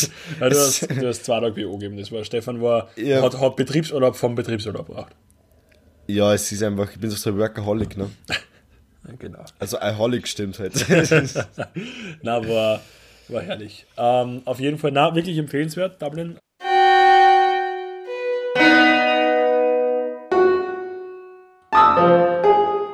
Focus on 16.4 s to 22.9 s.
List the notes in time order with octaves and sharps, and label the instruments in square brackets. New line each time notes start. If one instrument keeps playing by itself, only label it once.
[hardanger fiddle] F#4 G5
B4
[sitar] B3 D#4
[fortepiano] F#4
A5 D#6 E6
F3
G#4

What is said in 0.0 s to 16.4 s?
du, hast, du hast zwei Tage BO gegeben. Das war, Stefan war, Ja. hat, hat Betriebsurlaub vom Betriebsurlaub gebracht. ja, es ist einfach, ich bin so ein Workaholic, ne? Genau. Also Aholic stimmt halt. Na, war, war herrlich. Ähm, auf jeden Fall, na, wirklich empfehlenswert, Dublin.